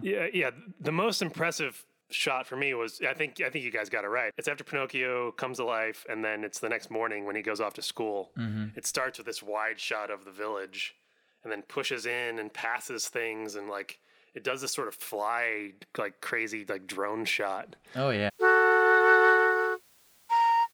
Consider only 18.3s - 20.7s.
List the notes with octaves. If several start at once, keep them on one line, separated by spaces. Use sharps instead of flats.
F#4 A4
A#5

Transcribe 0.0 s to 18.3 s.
Yeah, yeah. The most impressive shot for me was I think I think you guys got it right. It's after Pinocchio comes to life, and then it's the next morning when he goes off to school. Mm-hmm. It starts with this wide shot of the village, and then pushes in and passes things, and like it does this sort of fly like crazy like drone shot Oh, yeah.